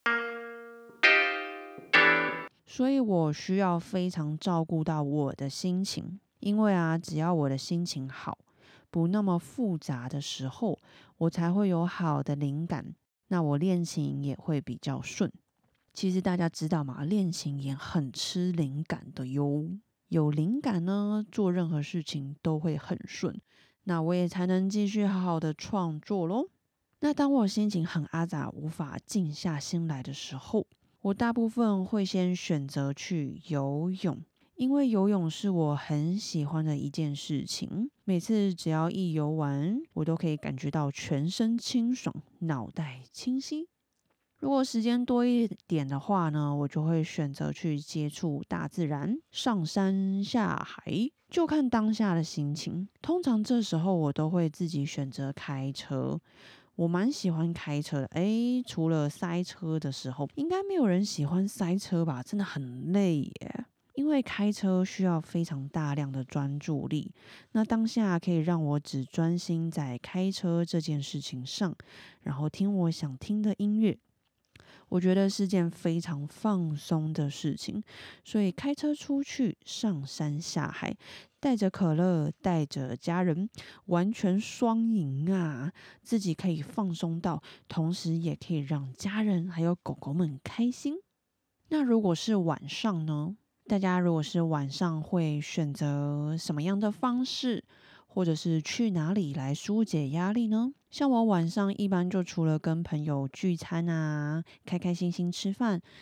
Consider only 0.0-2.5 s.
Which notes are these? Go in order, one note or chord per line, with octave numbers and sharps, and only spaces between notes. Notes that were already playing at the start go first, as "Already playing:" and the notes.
A#3
D#4 F4 G4 C5 D#5
E3 B3 D4 G4 A4 C#5